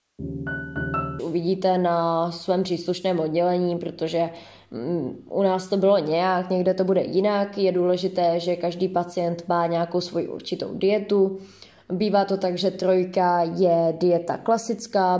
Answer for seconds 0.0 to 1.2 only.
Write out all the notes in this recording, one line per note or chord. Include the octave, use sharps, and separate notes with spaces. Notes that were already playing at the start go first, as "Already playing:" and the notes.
D#2 C#3 F3
F#6
D#2 C#3 F3 F#6
E6